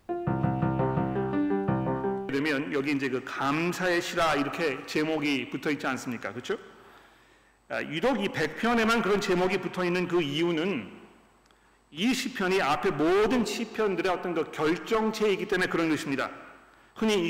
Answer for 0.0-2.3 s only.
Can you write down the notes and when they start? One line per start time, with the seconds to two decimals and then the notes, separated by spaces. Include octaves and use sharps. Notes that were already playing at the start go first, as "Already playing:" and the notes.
0.09 F4
0.27 C2
0.43 C2
0.62 C2
0.79 C3
0.97 C2
1.15 G3
1.33 D4
1.50 G3
1.68 C2
1.86 C3
2.04 G3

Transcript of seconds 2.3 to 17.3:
되면 여기 이제 그 감사의 시라 이렇게 제목이 붙어 있지 않습니까? 그렇죠? 유독 이 100편에만 그런 제목이 붙어 있는 그 이유는 이 시편이 앞에 모든 시편들의 어떤 그 결정체이기 때문에 그런 것입니다. 흔히